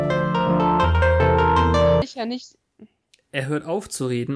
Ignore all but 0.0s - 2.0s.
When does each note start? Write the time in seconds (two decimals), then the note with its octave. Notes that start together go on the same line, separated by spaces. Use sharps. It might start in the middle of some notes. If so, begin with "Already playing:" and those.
Already playing: D2 D3 F3 D5 E5
0.10 D2 C5
0.35 A#4
0.47 D3 F3
0.60 A4
0.80 C5
0.83 E2 A#4
0.95 A#4
1.02 C5
1.20 C3 E3 A4
1.38 A#4
1.56 E2 C5
1.74 D5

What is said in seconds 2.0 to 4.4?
sicher nicht. Er hört auf zu reden